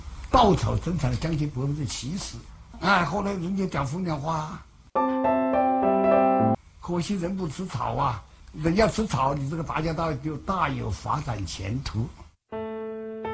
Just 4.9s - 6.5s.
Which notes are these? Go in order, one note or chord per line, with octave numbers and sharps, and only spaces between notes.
C4 A5 D6
C4 E5 A5
C4 D5 G5
G3 E5
E5
C4 D5 G5
A2